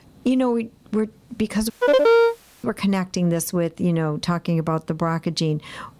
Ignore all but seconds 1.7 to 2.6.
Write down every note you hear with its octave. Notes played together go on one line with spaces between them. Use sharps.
B4
D4
C5
D4
A#4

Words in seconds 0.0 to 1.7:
You know, we, we're because